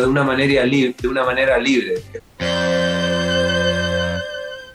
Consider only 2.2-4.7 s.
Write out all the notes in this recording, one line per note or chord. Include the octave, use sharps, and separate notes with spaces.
F2 C5 D5 G6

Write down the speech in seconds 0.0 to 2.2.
de una manera, li- de una manera libre. Es